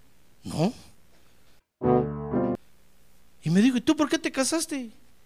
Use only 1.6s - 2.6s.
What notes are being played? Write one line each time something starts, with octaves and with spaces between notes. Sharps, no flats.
D2 B2 D3 A3
B2 G3 C4 F4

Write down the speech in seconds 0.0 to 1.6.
No.